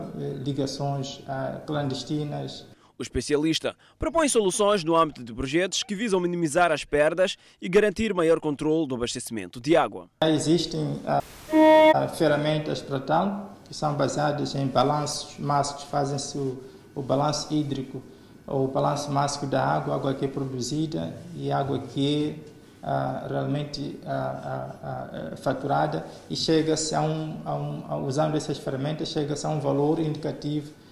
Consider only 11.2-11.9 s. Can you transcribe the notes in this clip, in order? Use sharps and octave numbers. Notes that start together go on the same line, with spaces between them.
D#4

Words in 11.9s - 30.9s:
ferramentas para tal, que são baseadas em balanços mássicos, fazem-se o, o balanço hídrico, o balanço mássico da água, água que é produzida e água que é uh, realmente uh, faturada e chega-se a um, a um, usando essas ferramentas, chega-se a um valor indicativo